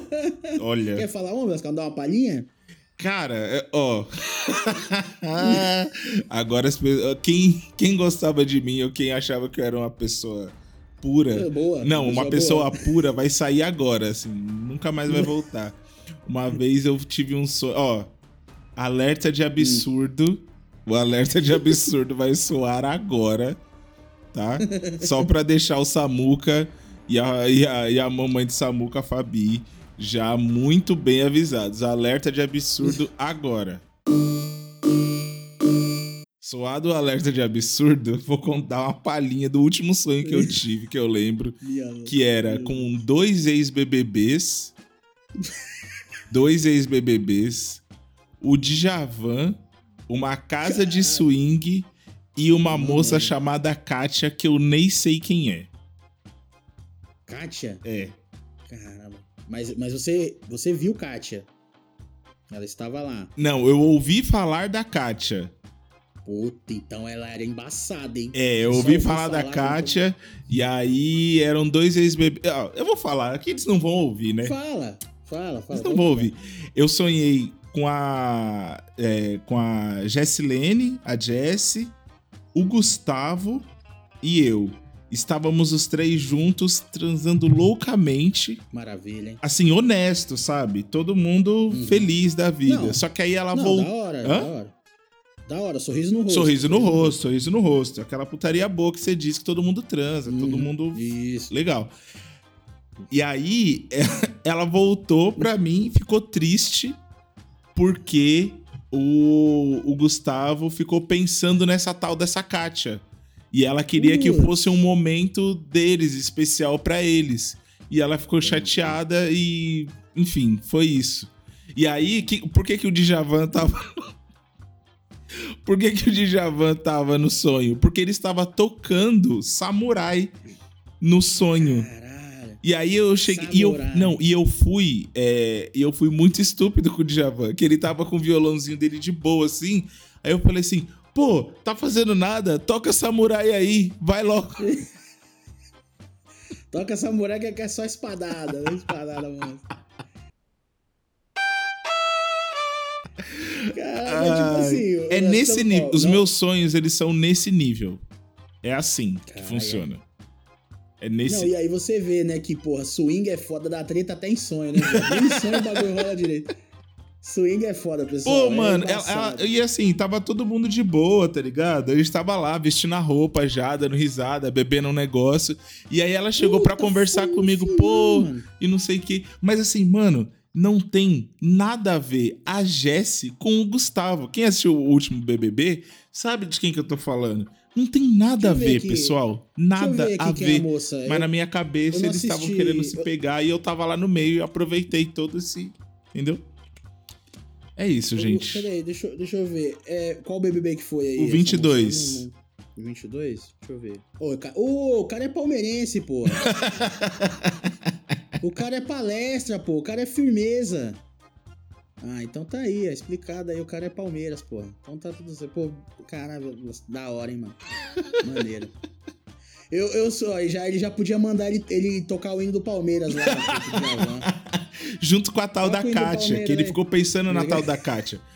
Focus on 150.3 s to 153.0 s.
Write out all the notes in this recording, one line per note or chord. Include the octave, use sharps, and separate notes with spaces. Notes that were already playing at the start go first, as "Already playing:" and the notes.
G5
E5
D5